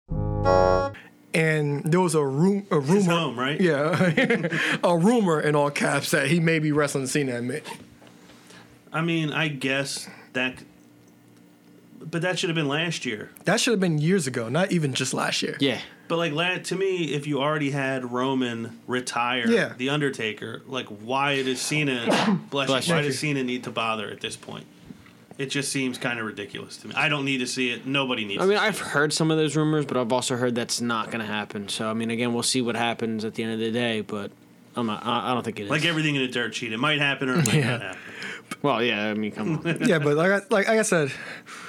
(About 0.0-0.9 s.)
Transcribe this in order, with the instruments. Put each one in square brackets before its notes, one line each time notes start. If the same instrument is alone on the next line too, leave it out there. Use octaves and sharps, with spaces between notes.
[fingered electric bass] D1 D#3 C4 [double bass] G#2
[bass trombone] F#2 [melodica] C#4